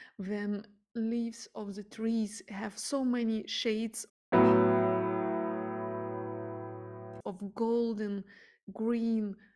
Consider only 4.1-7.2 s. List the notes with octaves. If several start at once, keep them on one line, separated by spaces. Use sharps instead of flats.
A2 F#3 B3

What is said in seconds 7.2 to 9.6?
of golden, green,